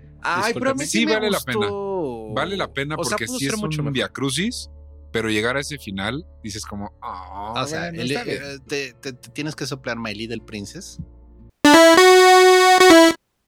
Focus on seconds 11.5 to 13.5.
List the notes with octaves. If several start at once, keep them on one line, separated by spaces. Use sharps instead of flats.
D4
E4
F#4
F#4
E4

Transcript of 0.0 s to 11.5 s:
Ay, pero a mí sí, Sí me vale la gustó. Vale la pena O sea, porque pudo sí es mucho un via crucis, pero llegar a ese final dices como, "Ah, o sea, bueno, el- está bien". eh, te, te- te tienes que soplar My Little Princess.